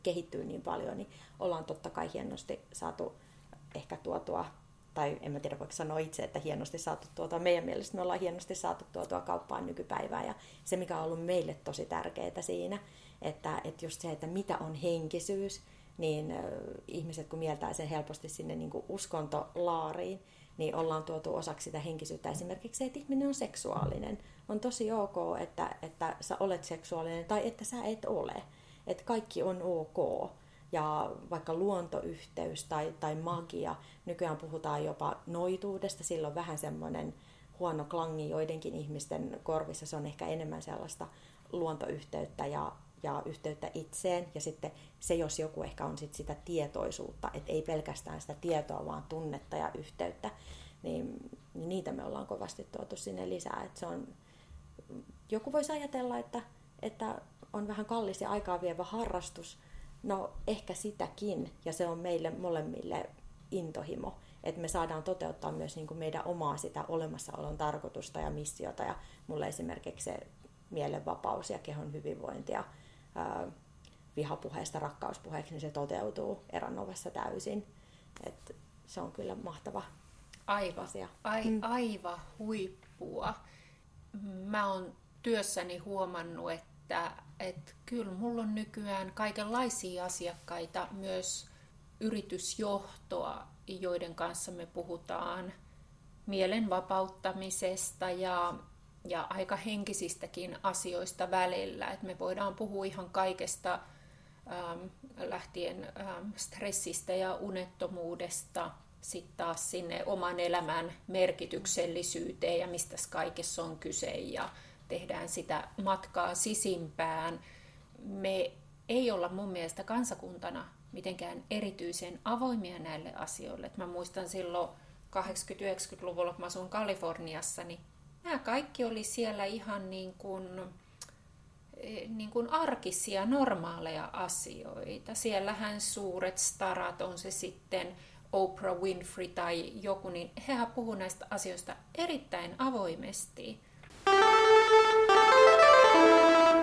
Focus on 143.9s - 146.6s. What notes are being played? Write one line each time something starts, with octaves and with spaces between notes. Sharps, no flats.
G4
A4
G4
A4
C5
E5
E5
D5
C5
A4
E4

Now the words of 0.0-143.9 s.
kehittyä niin paljon, niin ollaan totta kai hienosti saatu ehkä tuotua, tai en mä tiedä voiko sanoa itse, että hienosti saatu tuotua, meidän mielestä me ollaan hienosti saatu tuotua kauppaan nykypäivään, ja se mikä on ollut meille tosi tärkeää siinä, että, että just se, että mitä on henkisyys, niin ihmiset kun mieltää sen helposti sinne niin kuin uskontolaariin, niin ollaan tuotu osaksi sitä henkisyyttä esimerkiksi se, että ihminen on seksuaalinen. On tosi ok, että, että sä olet seksuaalinen tai että sä et ole. Että kaikki on ok. Ja vaikka luontoyhteys tai, tai magia, nykyään puhutaan jopa noituudesta, silloin vähän semmoinen huono klangi joidenkin ihmisten korvissa. Se on ehkä enemmän sellaista luontoyhteyttä ja, ja yhteyttä itseen. Ja sitten se, jos joku ehkä on sit sitä tietoisuutta, että ei pelkästään sitä tietoa, vaan tunnetta ja yhteyttä, niin, niin niitä me ollaan kovasti tuotu sinne lisää. Et se on, joku voisi ajatella, että, että on vähän kallis ja aikaa vievä harrastus. No ehkä sitäkin, ja se on meille molemmille intohimo, että me saadaan toteuttaa myös niin kuin meidän omaa sitä olemassaolon tarkoitusta ja missiota. Ja mulle esimerkiksi se mielenvapaus ja kehon hyvinvointi ja ää, vihapuheesta rakkauspuheeksi, niin se toteutuu Eranovassa täysin. Et se on kyllä mahtava aiva, asia. Ai, mm. Aiva huippua. Mä oon työssäni huomannut, että, että kyllä mulla on nykyään kaikenlaisia asiakkaita, myös yritysjohtoa, joiden kanssa me puhutaan mielen vapauttamisesta ja ja aika henkisistäkin asioista välillä. Et me voidaan puhua ihan kaikesta ähm, lähtien ähm, stressistä ja unettomuudesta, sitten taas sinne oman elämän merkityksellisyyteen ja mistä kaikessa on kyse ja tehdään sitä matkaa sisimpään. Me ei olla mun mielestä kansakuntana mitenkään erityisen avoimia näille asioille. Mä muistan silloin 80-90-luvulla, kun mä asun Kaliforniassa, niin nämä kaikki oli siellä ihan niin kuin, niin kuin arkisia, normaaleja asioita. Siellähän suuret starat, on se sitten Oprah Winfrey tai joku, niin hehän puhuu näistä asioista erittäin avoimesti.